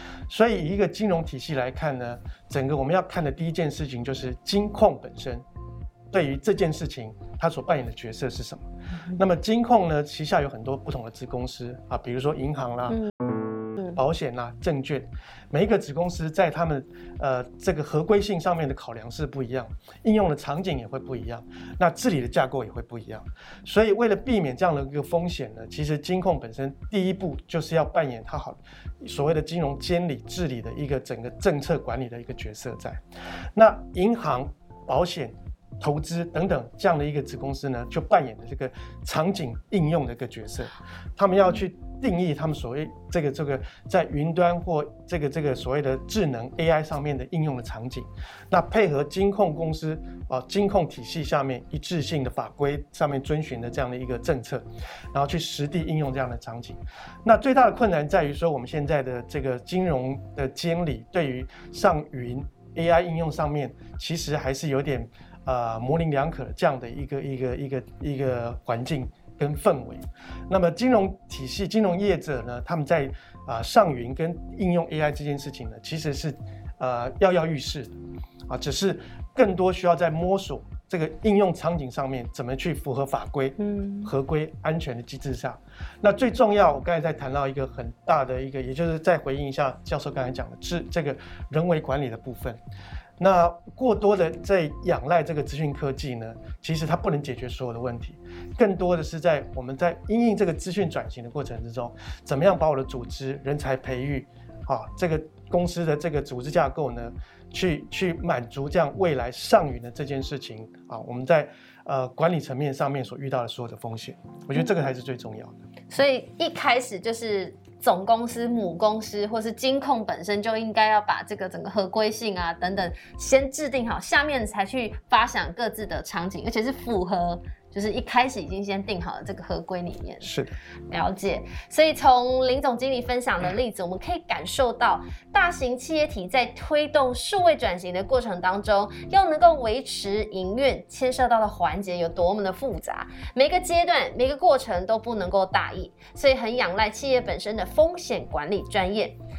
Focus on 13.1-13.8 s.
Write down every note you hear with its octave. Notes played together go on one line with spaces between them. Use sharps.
B2
A2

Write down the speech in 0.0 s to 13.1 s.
所以一个金融体系来看呢，整个我们要看的第一件事情就是金控本身。对于这件事情，他所扮演的角色是什么？那么金控呢，旗下有很多不同的子公司啊，比如说银行啦、